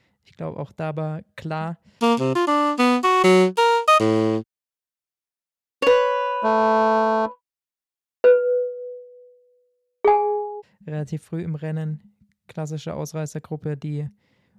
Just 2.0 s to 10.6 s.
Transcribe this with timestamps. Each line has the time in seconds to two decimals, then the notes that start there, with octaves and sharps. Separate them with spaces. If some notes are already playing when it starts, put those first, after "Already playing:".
2.02 A#3
2.20 C3
2.35 F4
2.47 D4
2.79 B3
3.03 F#4
3.24 F#3
3.58 A#4
3.88 D#5
4.00 A2
5.82 B4 C#5
6.43 A3
8.24 B4
10.04 G#4 G#5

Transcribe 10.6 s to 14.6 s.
relativ früh im Rennen, klassische Ausreißergruppe, die